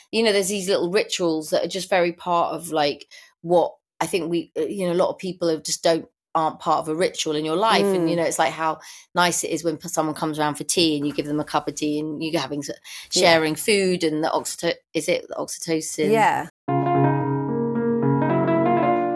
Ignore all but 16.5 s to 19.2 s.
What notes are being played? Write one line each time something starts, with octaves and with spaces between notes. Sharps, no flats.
C#3 F4
F4
C#3
D#4
C#3
A#3
A#3
C#3
D#4
F#3 E4
E4
A#3
F4
E4
D4 F4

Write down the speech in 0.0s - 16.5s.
you know there's these little rituals that are just very part of like what I think we uh, you know a lot of people have just don't aren't part of a ritual in your life mm. and you mm. know it's like how nice it is when someone comes around for tea and you give them a cup of tea and you're having sharing yeah. food and the oxytocin is it the oxytocin yeah.